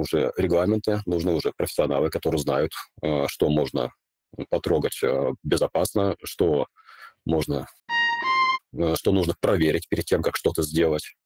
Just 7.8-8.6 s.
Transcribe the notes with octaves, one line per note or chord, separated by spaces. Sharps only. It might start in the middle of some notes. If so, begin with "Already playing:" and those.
A#5
C6